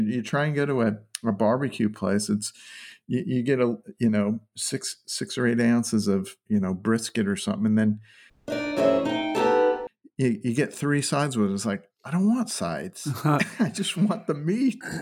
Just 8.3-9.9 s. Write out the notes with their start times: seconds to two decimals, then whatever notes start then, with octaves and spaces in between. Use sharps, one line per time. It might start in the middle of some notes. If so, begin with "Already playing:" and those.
8.48 D4 D#4 D5
8.76 F#2 E3 C#4 G#4 C5 E5
9.05 D#4 G5
9.35 B3 D#4 G4 A4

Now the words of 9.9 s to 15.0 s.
you, you get three sides with it. It's like I don't want sides. I just want the meat.